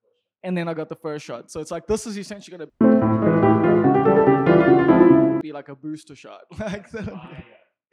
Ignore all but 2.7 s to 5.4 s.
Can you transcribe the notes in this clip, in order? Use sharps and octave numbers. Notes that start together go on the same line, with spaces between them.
A3 C4
A2
E3 G#3
A2 G4
E3 G#3 F4
C#3 F#4
G4
E3 G3 A4
A4
C#3 G4
E3 G3 F4
F4
C#3 F#4
F4
F3 G#3 C4 E4
E4
C#3